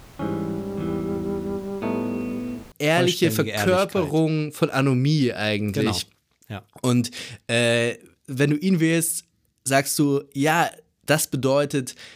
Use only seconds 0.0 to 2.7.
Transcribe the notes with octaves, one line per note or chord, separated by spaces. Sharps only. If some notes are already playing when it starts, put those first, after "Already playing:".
G#2 E3 G3 C#4
E2 E3
A2 A3 B3 D#4